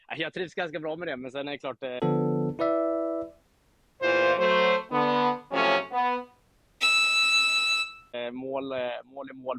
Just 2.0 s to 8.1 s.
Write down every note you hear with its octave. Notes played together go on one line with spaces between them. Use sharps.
D3 F3 B3 D4 A4
E4 B4 D5 E5
E2 A#2 E3 F4 C5
F#3 A3 C5
D3 B3
C3 F3 F#3 A3 C#4
B3
E6